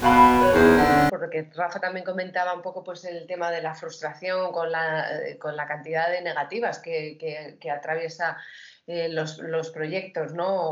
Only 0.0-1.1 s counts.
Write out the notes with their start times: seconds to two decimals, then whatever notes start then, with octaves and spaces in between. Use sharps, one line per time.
0.02 B2 B4 F5 B5
0.41 B4 C#5
0.53 E2 D#4 G#4 C5
0.77 D3
0.91 C#4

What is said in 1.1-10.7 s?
Porque Rafa también comentaba un poco pues el tema de la frustración con la, con la cantidad de negativas que, que, atraviesa eh, los, los, proyectos, ¿no?